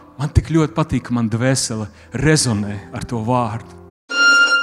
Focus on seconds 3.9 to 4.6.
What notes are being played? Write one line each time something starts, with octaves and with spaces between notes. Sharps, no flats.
F6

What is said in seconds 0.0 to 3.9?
man tik ļoti patīk, ka man dvēsele rezonē ar to vārdu.